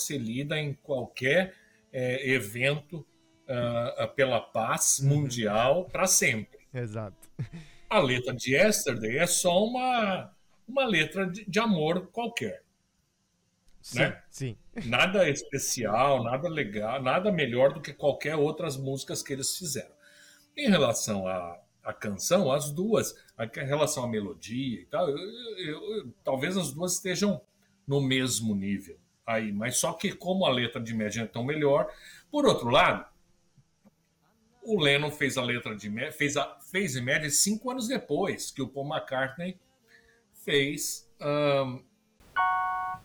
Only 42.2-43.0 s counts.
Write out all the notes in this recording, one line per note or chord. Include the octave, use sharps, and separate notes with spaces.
F#5 A#5 C#6 F#6